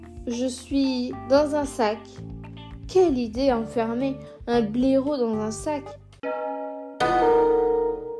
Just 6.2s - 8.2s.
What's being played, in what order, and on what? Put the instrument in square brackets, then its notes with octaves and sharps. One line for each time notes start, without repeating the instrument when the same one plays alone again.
[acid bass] C#4 [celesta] B4 D#5 A#5
[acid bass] E1 [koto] B3 [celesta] E4 F4 D#5
[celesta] D#4 A4 D5 [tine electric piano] A#4 A#5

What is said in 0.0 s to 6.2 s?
je suis dans un sac. Quelle idée enfermer un blaireau dans un sac